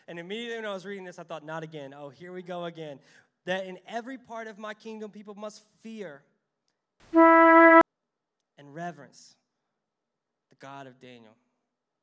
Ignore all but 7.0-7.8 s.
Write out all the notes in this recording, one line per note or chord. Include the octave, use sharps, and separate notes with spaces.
E4